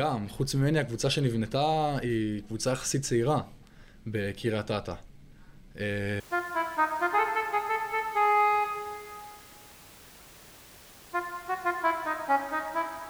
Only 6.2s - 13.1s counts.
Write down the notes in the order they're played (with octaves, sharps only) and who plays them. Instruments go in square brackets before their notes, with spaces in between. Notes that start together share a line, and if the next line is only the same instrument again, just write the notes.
[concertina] F4
E4
D#4
F4
G#4
A4
A4
G#4
A4
A4
G#4
F4
F#4
F4
E4
D#4
C#4
D#4
E4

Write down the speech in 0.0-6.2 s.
גם, חוץ ממני הקבוצה שנבנתה היא קבוצה יחסית צעירה בקריית אתא. אה,